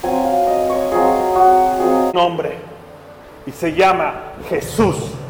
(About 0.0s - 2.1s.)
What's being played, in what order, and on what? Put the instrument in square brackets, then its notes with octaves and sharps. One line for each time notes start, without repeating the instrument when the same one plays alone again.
[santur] F#3 C4 F4 G#5
F5
D#5
C#5
F#3 C4 F4 G#4
F#4
F#3 C4 F4 G#4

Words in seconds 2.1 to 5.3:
nombre y se llama Jesús